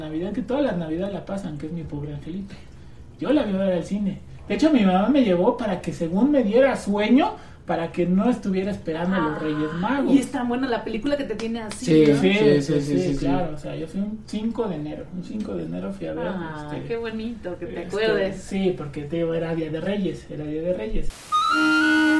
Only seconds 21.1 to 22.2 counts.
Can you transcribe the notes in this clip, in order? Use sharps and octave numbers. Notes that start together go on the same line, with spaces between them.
D#6
E6
D#4 F6
F#6